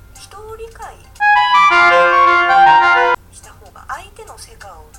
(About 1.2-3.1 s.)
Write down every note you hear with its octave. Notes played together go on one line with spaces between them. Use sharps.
G#5
B5
D6
F4
C5
C#6
F4
G5
A#5
F4
B4